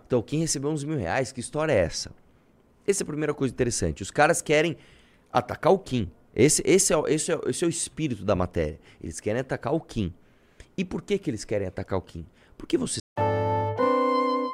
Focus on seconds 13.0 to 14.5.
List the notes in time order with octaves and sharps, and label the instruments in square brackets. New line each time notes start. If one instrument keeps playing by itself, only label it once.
[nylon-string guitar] F2 G#5 [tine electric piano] G#2 D5 A5 [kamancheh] A4
[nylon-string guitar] C4 D4 [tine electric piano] B4 [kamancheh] C6